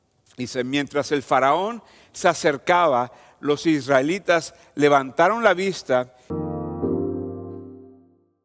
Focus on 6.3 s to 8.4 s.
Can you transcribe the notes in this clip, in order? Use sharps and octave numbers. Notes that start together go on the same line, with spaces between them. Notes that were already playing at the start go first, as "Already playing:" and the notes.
Already playing: F2 D#3 A#3
G2 F3 C4 G4 A#4